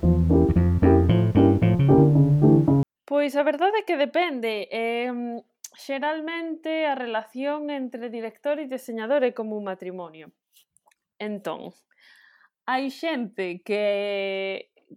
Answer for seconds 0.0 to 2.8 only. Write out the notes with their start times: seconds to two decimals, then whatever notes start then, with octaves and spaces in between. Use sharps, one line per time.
0.03 E2 F3
0.29 A#3 C#4 E4 G4
0.49 E2
0.56 F2 F3
0.82 F2 A#3 C#4 E4 G4
1.09 A2 F3
1.35 G2 A#3 C#4 E4 G4
1.62 A2 F3
1.79 C#3
1.88 A#3 C#4 E4 G4
1.98 D3
2.15 C#3
2.42 E3 A3 D4 G4
2.68 C#3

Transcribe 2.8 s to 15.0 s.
Pois a verdade é que depende. Eh, xeralmente a relación entre director e diseñador é como un matrimonio. Entón, hai xente que